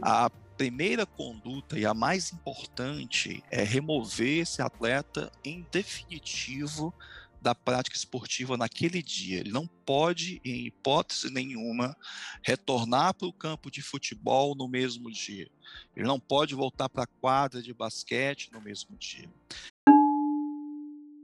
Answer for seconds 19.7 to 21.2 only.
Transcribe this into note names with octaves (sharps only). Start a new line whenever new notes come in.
D4